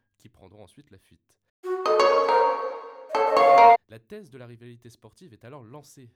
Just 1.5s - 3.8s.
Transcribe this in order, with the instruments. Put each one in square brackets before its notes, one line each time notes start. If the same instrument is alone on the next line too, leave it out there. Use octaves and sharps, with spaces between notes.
[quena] F#4
[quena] A4 [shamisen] D#5
[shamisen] C#5
[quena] A#4
C#5
[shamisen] A#4 [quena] C5
[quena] D#5
[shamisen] A4 [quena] C#5
[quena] D#5
[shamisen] C#5 [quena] F5
[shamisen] A#4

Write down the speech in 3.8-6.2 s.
La thèse de la rivalité sportive est alors lancée.